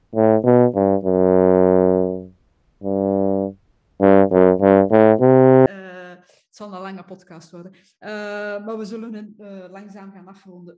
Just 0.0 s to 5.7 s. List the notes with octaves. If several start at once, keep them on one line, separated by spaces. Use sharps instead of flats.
A2
B2
G2
F#2
G2
G2
F#2
G2
A2
C3